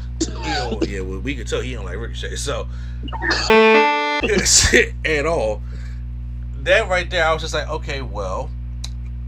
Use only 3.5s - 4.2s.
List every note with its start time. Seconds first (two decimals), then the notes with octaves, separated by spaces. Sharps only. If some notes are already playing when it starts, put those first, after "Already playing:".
Already playing: A3
3.75 D4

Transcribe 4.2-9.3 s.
at all. That right there, I was just like, okay, well,